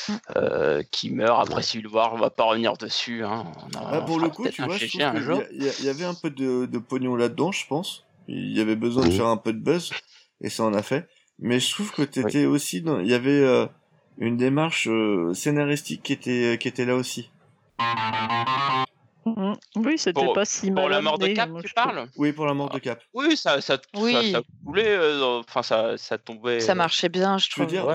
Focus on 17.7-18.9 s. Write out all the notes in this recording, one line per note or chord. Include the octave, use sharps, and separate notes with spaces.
A#2
A2
A2
A#2
C3
C#3
C3